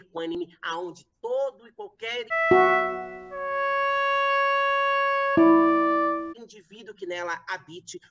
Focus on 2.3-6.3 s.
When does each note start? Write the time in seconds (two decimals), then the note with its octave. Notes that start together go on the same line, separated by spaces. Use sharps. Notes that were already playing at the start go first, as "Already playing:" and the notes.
Already playing: E5
2.51 F#4
3.33 C#5
5.37 E4 D5